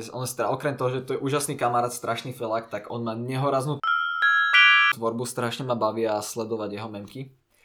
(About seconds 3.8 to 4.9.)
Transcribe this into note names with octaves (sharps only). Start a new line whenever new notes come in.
E6 F6
F6 G#6
D6 F#6 B6 D7 F7 G7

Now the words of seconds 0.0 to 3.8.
on stra- okrem toho, že to je úžasný kamarát, strašný felak, tak on má nehoraznú